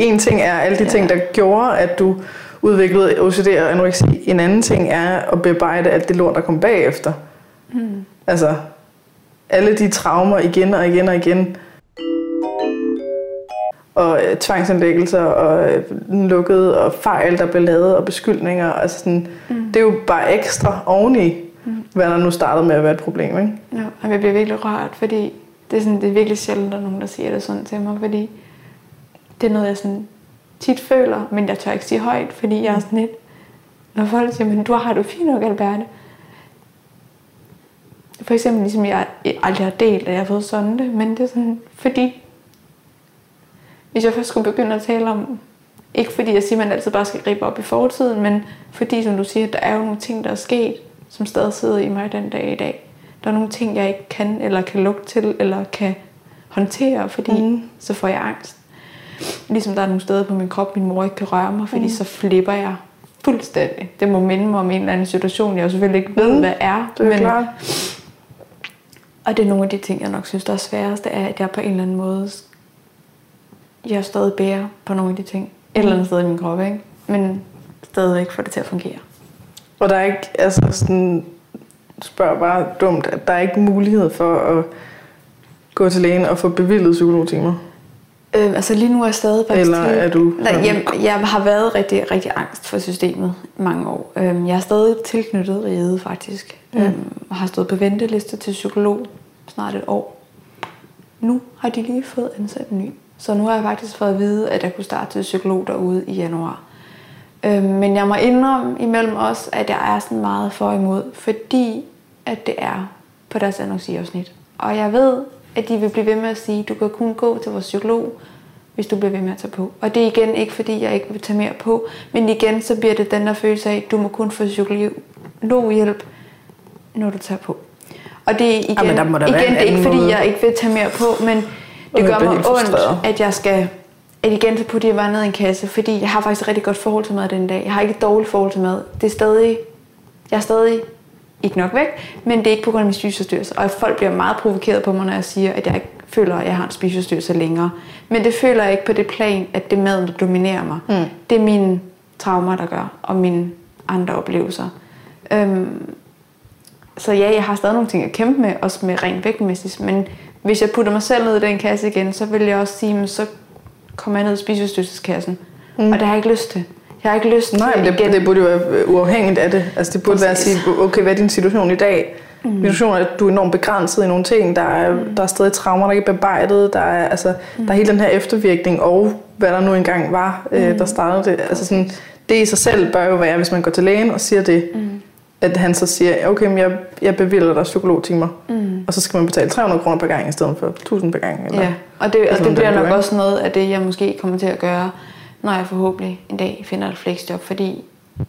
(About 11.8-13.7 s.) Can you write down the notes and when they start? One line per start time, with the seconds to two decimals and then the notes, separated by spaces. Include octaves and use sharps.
11.97 D4 E4 B4
12.42 G4 C5 D#5 F#5 A#5
12.59 C4 D4 E4 A4
12.96 G4 C#5
13.49 D#5 F#5 G#5